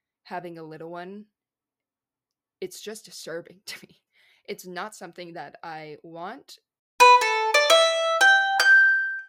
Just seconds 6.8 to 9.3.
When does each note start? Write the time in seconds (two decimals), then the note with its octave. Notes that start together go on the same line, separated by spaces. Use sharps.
7.00 B4
7.21 A4
7.54 D5
7.70 E5
8.21 G5
8.60 G6